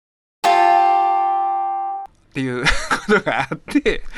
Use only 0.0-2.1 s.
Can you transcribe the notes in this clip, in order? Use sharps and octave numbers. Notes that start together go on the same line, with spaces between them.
F4 G4 A4